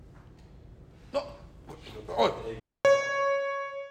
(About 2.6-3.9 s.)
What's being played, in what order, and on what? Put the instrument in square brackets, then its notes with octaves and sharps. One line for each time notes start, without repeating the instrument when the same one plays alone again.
[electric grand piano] C#5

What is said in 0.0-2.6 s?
No.